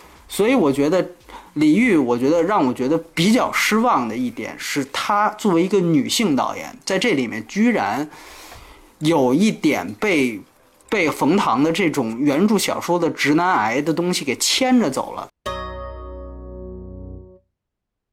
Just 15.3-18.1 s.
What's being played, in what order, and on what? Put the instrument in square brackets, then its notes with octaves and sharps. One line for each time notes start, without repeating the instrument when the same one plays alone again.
[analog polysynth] B1 F#2 [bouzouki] F#3 D#5